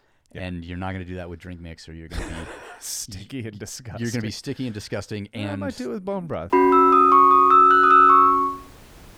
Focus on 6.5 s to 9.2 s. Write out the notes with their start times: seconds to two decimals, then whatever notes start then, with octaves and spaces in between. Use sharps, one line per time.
6.53 C#4 F#4 B5
6.72 E6
6.92 D#6
7.12 C#6
7.31 D#6
7.50 E6
7.71 F#6
7.83 D#6
7.91 E6
8.09 C#6